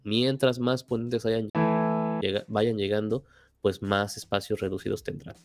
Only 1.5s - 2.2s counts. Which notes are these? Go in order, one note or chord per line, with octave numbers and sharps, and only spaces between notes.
E3 A3 E4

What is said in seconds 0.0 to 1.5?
Mientras más ponentes